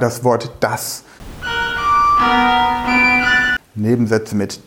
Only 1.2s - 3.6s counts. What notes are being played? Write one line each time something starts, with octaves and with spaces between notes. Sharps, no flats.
A#4 F#6
D6
B3 A#4
B3 D7
F#6 A6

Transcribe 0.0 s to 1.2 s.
das Wort das